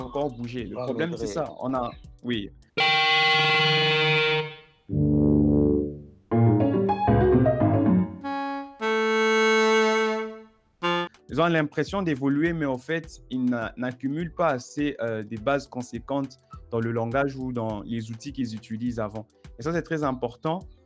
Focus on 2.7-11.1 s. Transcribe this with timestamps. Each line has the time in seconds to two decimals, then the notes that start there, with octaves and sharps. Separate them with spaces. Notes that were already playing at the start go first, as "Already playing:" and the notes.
2.78 A#4 G5
4.91 D2 G2
6.32 A#2
6.46 G#2
6.60 C#4
6.74 G3
6.89 G#5
7.07 C#2
7.21 F#4
7.32 C3
7.46 D#5
7.60 G#1
7.74 C#4
7.86 F#2
8.23 C#4
8.82 A3
10.83 F3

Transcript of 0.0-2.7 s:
encore bouger. Le problème, c'est ça. On a, oui,